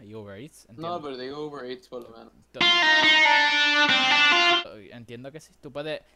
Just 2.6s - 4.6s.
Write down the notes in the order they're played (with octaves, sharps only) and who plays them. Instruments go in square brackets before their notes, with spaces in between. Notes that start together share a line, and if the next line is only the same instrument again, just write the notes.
[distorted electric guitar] F4
D#4
D#4
D4
C4
D4
F4